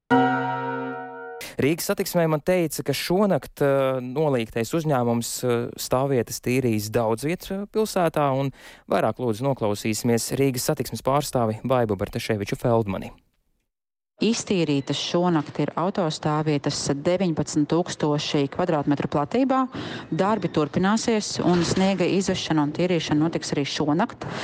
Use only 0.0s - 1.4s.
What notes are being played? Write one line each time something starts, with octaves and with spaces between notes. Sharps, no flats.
C3 A#4 E5 F#5